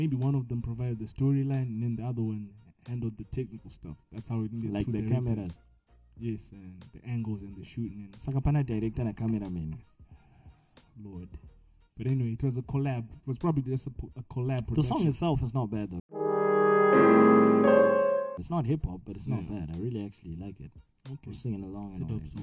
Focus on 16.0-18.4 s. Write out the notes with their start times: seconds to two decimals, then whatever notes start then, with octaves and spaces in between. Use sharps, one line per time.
16.12 D#3 G3 G#4
16.93 A2 C4
17.64 C5 C#5